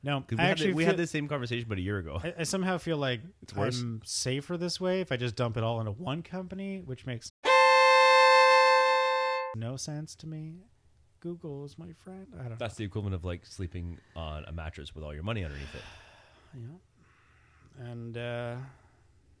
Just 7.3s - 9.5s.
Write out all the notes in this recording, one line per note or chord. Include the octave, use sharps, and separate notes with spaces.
C5 A5